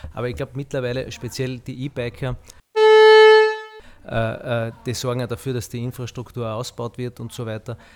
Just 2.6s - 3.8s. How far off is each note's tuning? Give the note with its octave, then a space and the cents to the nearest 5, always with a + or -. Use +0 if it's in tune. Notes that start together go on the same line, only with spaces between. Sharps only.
A4 -20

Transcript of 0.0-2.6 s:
aber ich glaube mittlerweile, speziell die E-Biker,